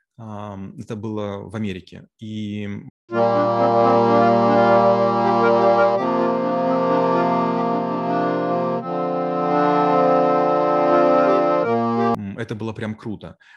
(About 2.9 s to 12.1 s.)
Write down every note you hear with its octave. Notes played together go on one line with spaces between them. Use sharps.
A#2 G3 A#3 F4
D4
C4
C4
D4
F4
D4
F4
G4
A#4
G4
A#4
C3 F3 A#3 G4
F4
D4
C4
D4
F4
G4
D4
D4
D4
D3 F3 C4
D4
F4
F4
G4
A#2 A#3 A#4
G4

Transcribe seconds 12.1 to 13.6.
это было прям круто.